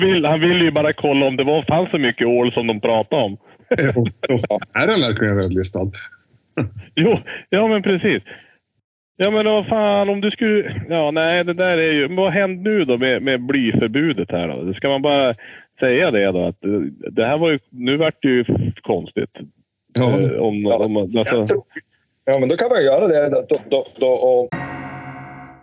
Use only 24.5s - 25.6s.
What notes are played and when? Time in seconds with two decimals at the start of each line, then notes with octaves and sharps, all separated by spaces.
24.52 F#1 C2 A#6